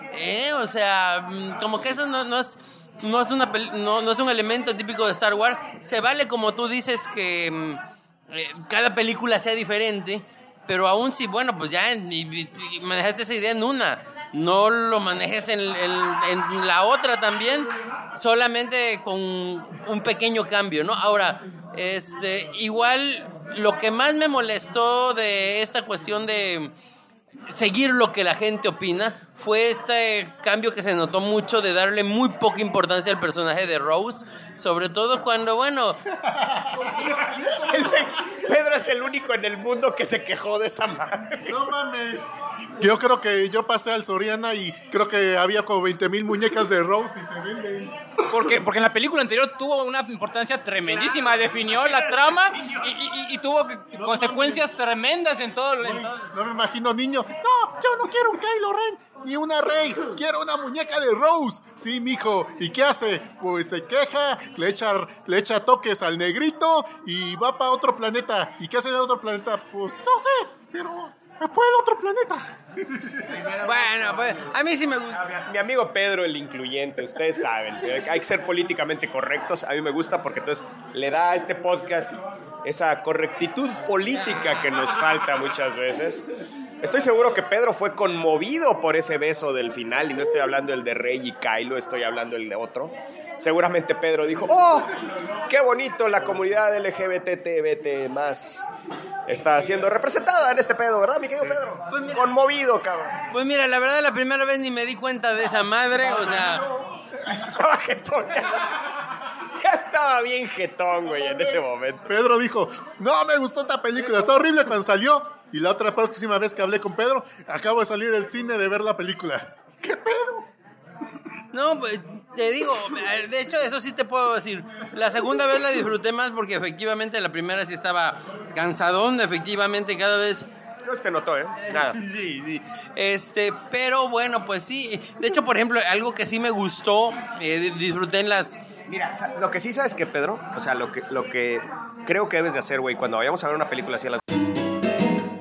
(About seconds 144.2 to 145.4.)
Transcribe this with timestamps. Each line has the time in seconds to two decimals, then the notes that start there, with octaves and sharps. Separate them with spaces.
144.28 E2 G2 E3 D4 D#4
144.55 G3 C#4 E4 C#5 E5
144.82 A3 F4 G4 C#5 D#5 E5
144.98 F3 F#3 G#3 A#3 B3 D#4
145.18 G#2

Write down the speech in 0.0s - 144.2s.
eh, o sea, mm, como que eso no, no es... No es, una, no, no es un elemento típico de Star Wars. Se vale, como tú dices, que mm, eh, cada película sea diferente. Pero aún si, bueno, pues ya en- manejaste esa idea en una. No lo manejes en, en- en la otra también. Solamente con un pequeño cambio, ¿no? Ahora, este, igual lo que más me molestó de esta cuestión de seguir lo que la gente opina fue este cambio que se notó mucho de darle muy poca importancia al personaje de Rose, sobre todo cuando, bueno, Pedro es el único en el mundo que se quejó de esa madre. No mames. Yo creo que yo pasé al Soriana y creo que había como 20 mil muñecas de Rose y se venden. Porque, porque en la película anterior tuvo una importancia tremendísima, definió la trama y, y- y tuvo consecuencias tremendas en todo. en todo- No me imagino niño. No, yo no quiero un Kylo Ren ni una Rey. Quiero una muñeca de Rose. Sí, mijo. ¿Y qué hace? Pues se queja, le echa, le echa toques al negrito y va para otro planeta. ¿Y qué hace en el otro planeta? Pues no sé, pero fue el otro planeta. bueno, pues a mí sí me gusta. Mi amigo Pedro, el incluyente, ustedes saben, hay que ser políticamente correctos. A mí me gusta porque entonces le da a este podcast esa correctitud política que nos falta muchas veces. Estoy seguro que Pedro fue conmovido por ese beso del final, y no estoy hablando del de Rey y Kylo, estoy hablando del de otro. Seguramente Pedro dijo, ¡Oh! ¡Qué bonito la comunidad LGBTT más está siendo representada en este pedo, ¿verdad, mi querido Pedro? Pues mira- Conmovido, cabrón. Pues mira, la verdad la primera vez ni me di cuenta de esa madre, o sea, Estaba jetón. Ya estaba bien jetón, güey, en ese momento. Pedro dijo, no me gustó esta película, está horrible cuando salió. Y la otra próxima vez que hablé con Pedro, acabo de salir del cine de ver la película. ¿Qué pedo? no, pues te digo, de hecho eso sí te puedo decir. La segunda vez la disfruté más porque efectivamente la primera sí estaba cansadón, efectivamente cada vez No se te notó, ¿eh? Nada. Sí, sí. Este, pero bueno, pues sí. De hecho, por ejemplo, algo que sí me gustó, eh, di- disfruté en las. Mira, lo que sí sabes que, Pedro, o sea, lo que, lo que creo que debes de hacer, güey, cuando vayamos a ver una película así a las